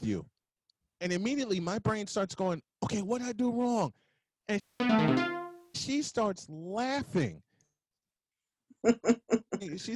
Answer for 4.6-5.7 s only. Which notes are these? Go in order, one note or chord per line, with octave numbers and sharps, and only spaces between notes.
B3
A3
D#3
C3
F4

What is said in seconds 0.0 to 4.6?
you?" And immediately my brain starts going, "Okay, what did I do wrong?" And